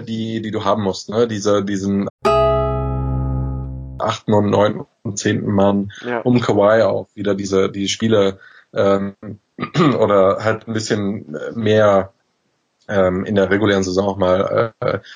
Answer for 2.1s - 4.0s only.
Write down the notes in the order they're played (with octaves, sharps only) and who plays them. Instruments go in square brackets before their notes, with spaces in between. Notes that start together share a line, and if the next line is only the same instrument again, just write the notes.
[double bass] C2 [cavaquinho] G#4 E5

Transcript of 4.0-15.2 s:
achten und neunten und zehnten Mann ja. um Kawhi auch wieder diese, die Spiele ähm, oder halt ein bisschen mehr ähm, in der regulären Saison auch mal äh,